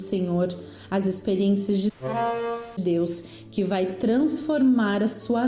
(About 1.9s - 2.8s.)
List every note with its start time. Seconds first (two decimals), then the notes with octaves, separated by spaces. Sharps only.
2.01 C3
2.07 A3
2.13 A#3